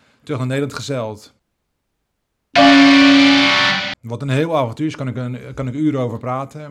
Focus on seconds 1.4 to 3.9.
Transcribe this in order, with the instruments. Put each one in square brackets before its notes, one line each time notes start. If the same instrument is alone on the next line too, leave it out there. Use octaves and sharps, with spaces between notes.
[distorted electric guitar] G3 F#4 [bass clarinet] C#4 [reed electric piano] D5 F5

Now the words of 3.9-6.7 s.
Wat een heel avontuur is, kan ik, een, kan ik uren over praten.